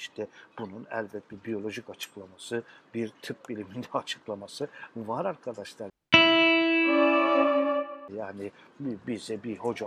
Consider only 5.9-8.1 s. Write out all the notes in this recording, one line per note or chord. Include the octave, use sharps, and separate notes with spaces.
E4
C#4 D5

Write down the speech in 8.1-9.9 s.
Yani bize bir hoca